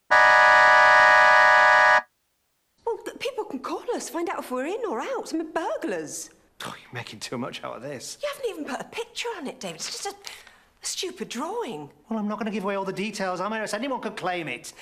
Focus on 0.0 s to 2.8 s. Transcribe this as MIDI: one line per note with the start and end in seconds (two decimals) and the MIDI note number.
0.11 1.98 74
0.11 1.98 75
0.11 1.98 78
0.11 1.98 80
0.11 1.98 82
0.11 1.98 83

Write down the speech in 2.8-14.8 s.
Well, people can call us, find out if we're in or out. I mean, burglars. Oh, you're making too much out of this. You haven't even put a picture on it, David. It's just a, a stupid drawing. Well, I'm not going to give away all the details, I'm I? Anyone could claim it.